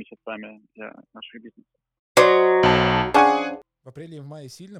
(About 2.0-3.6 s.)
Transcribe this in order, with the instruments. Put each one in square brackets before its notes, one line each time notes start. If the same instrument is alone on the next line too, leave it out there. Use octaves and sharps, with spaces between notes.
[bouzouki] F#3 [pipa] C5 D5 D#5
[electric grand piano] B1 A5
[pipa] F3 C#4 D4 [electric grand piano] G#4 F#5 G#5